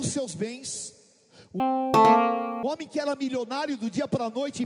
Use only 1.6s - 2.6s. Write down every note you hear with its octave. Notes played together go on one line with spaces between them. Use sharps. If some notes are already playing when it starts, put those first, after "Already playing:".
Already playing: C4
A3
A#3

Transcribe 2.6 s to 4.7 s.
homem que era milionário do dia para a noite